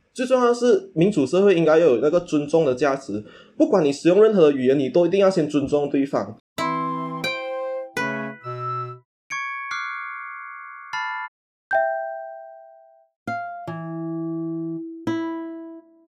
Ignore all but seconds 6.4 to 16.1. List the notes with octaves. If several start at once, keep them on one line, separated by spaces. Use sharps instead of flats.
E3 C4 E4 C6
C5 G5
C#3 A3 C#4 B4
B2 E6
C#6 G#6 C#7 D7
D6 F6 F#6 C7
A5 B5 F6 A6 C7
E5 G5 G6
F5
E3
E4